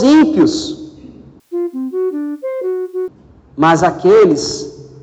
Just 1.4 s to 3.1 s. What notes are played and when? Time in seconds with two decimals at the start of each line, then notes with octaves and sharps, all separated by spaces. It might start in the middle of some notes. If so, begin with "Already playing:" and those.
1.52 F4
1.73 C4
1.92 F#4
2.12 D4
2.42 C5
2.63 F#4
2.93 F#4